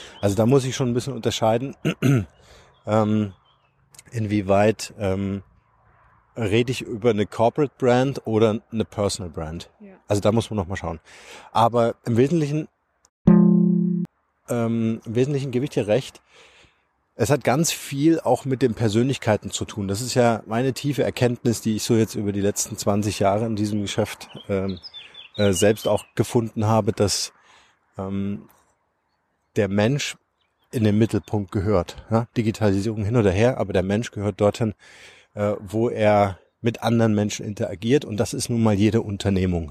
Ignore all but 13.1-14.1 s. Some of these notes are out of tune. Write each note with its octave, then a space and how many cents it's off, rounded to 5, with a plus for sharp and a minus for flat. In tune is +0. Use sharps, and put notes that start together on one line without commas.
F3 +0 G#3 +0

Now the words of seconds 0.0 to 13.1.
Also da muss ich schon ein bisschen unterscheiden, ähm, inwieweit ähm, rede ich über eine Corporate Brand oder eine Personal Brand. Ja. Also da muss man noch mal schauen. Aber im Wesentlichen